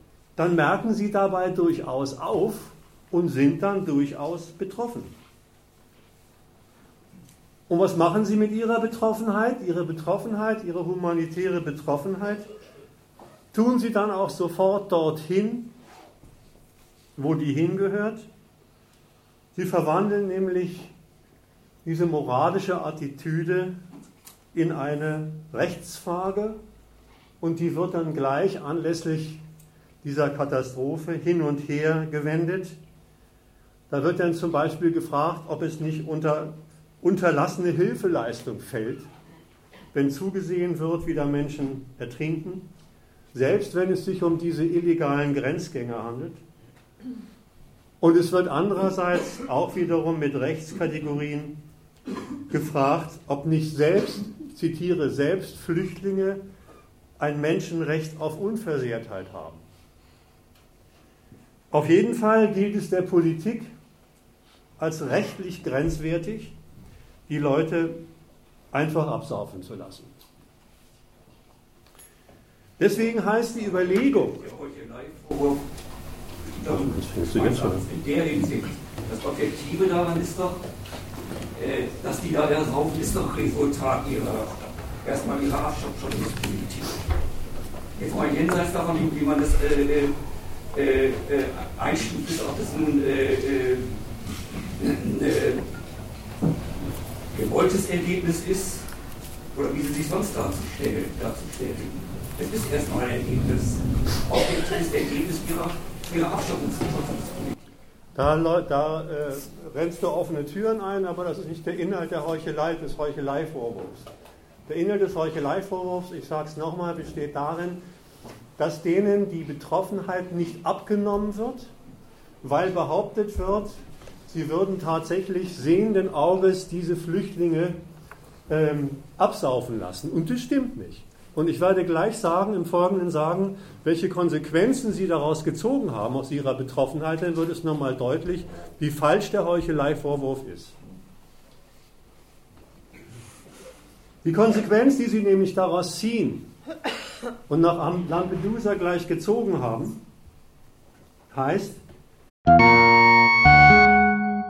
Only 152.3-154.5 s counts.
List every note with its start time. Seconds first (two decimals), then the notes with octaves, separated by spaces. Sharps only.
152.47 E2 F5
152.59 A#2 A#5 C#6
153.45 D2 F#5
153.70 G#3